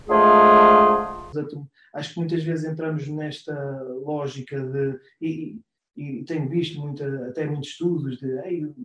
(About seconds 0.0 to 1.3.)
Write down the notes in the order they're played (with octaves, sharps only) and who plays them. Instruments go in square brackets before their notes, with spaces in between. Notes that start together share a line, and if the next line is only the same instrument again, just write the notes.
[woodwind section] D3 F3 G#3 A3 F4 G#4